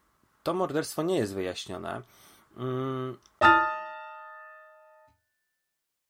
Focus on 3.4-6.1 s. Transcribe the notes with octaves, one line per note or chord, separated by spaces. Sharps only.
D#5 A5 D#6 F6 A6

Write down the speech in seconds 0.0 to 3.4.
to morderstwo nie jest wyjaśnione. Mm.